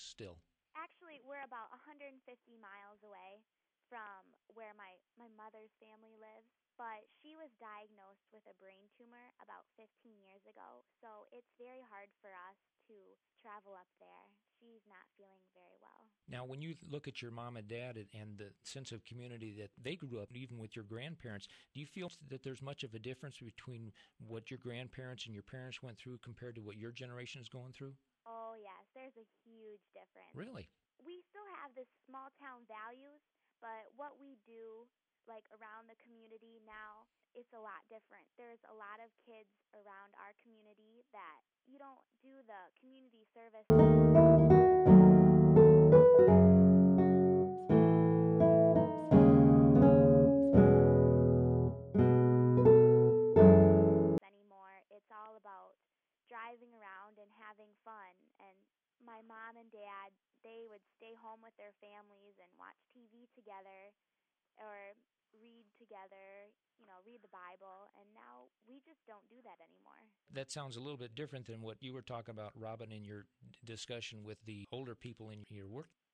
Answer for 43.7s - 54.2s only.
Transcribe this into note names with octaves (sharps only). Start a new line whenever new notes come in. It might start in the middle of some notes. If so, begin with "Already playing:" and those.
Already playing: D#2 D#3 A3
D#4
E4
E4
F#4
D#2 D#3 F#3 A3
A4
B4
F#4
F#2 C#3 F#3 G#4
F#4
A2 E3 A3
E4
D#4
D#2 C#3 G#3
B3
C#4
E2 B2 G#3
B2 G#3
B4
A4
F#2 E3 G#3 A4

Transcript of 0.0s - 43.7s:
still we're about 150 miles away from where my my mother's family lives but she was diagnosed with a brain tumor about 15 years ago so it's very hard for us to travel up there. She's not feeling very well. Now when you look at your mom and dad and the sense of community that they grew up even with your grandparents do you feel that there's much of a difference between what your grandparents and your parents went through compared to what your generation is going through? Oh yes there's a huge difference. Really have this small town values, but what we do like around the community now, it's a lot different. There's a lot of kids around our community that you don't do the community service